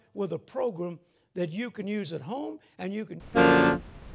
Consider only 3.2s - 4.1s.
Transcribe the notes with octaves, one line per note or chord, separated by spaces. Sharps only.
F#2 D3 F3 A#3 D4